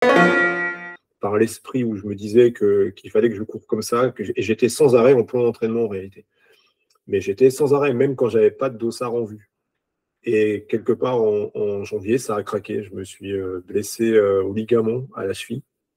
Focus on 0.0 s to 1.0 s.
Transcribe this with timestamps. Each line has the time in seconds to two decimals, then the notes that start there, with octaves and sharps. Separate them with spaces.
0.02 B3
0.09 C#4
0.16 F3